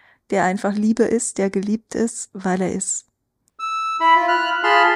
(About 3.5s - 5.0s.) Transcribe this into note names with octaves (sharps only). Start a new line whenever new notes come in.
E6
E4 B5
F4
F6 F#6
F4 G#4 A5 B5 C6 F6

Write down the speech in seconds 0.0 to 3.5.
der einfach Liebe ist, der geliebt ist, weil er ist.